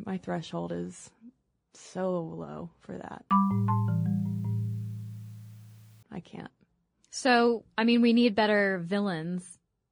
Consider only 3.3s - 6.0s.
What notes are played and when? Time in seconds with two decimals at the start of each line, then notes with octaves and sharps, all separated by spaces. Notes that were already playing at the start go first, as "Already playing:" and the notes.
3.31 G3 B5 D6
3.51 A2
3.68 A2 A5 C6
3.88 E3
4.06 G3
4.26 A2
4.44 A2